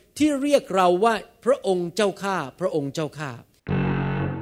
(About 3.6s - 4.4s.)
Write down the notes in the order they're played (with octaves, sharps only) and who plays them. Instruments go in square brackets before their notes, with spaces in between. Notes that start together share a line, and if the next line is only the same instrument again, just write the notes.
[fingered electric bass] F#1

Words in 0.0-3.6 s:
ที่เรียกเราว่าพระองค์เจ้าข้าพระองค์เจ้าข้า